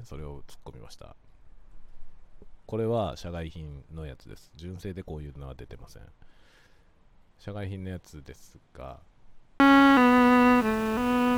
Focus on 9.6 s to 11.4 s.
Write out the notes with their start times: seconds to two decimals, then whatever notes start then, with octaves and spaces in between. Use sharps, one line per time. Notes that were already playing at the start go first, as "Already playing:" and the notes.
Already playing: C#4
9.98 B3
10.64 A3
10.98 B3